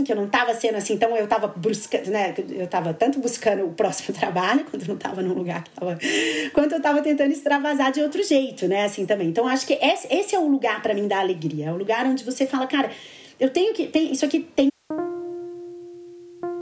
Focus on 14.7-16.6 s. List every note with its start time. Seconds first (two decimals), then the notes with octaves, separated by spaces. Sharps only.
14.90 D#4
14.98 F4
16.43 F4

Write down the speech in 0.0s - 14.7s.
que eu não estava sendo assim, então eu estava buscando, né? Eu estava tanto buscando o próximo trabalho, quando eu não estava num lugar que tava, quanto eu estava tentando extravasar de outro jeito, né? Assim também. Então acho que esse, esse é o lugar para mim da alegria, é o lugar onde você fala, cara, eu tenho que, tem, isso aqui tem